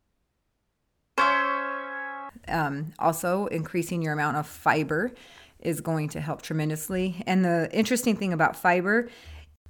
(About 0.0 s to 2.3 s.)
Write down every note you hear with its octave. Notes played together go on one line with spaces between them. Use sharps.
C#4 C5 C#5 E5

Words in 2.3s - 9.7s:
Um, also, increasing your amount of fiber is going to help tremendously. And the interesting thing about fiber